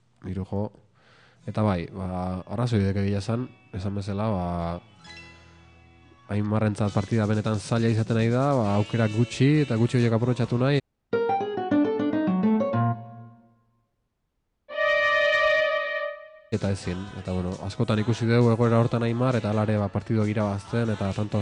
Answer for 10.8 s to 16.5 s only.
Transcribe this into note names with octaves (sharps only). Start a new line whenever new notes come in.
A#4
G5
G#4
F#4
D4
A4
D4
D#4
F#3
A3
C#5
A#2
D5 D#5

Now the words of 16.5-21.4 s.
eta ezin. Eta bueno, askotan ikusi dugu egoera hortan Aimar, eta alare ba, partiduak irabazten, eta tanto